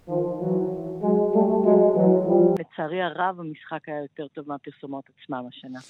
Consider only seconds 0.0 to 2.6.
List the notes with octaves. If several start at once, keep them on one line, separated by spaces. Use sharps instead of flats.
D#3 F3
E3 F#3
F#3 G#3
G3 A3
F#3 G#3
E3 F#3
F3 G3